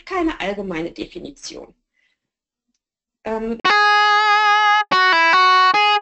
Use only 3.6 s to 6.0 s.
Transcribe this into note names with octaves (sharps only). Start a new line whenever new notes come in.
F#4
G#4
F#4
E4
F#4
G#4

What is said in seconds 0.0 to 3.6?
keine allgemeine Definition. Ähm,